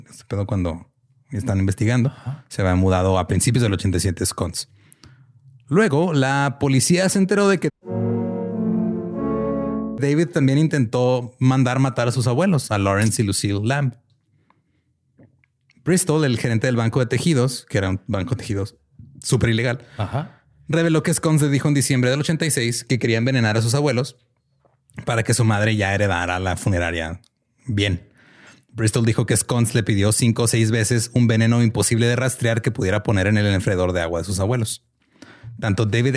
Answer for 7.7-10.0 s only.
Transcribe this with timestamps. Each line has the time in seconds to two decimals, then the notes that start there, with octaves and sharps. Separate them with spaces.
7.85 A2 F#3 A#3
8.49 F#2 F3 A3
9.13 C#2 C#3 F3 A3 C#4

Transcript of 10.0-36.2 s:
David también intentó mandar matar a sus abuelos, a Lawrence y Lucille Lamb. Bristol, el gerente del banco de tejidos, que era un banco de tejidos súper ilegal, reveló que Scones dijo en diciembre del 86 que quería envenenar a sus abuelos para que su madre ya heredara la funeraria bien. Bristol dijo que Scones le pidió cinco o seis veces un veneno imposible de rastrear que pudiera poner en el enfriador de agua de sus abuelos. Tanto David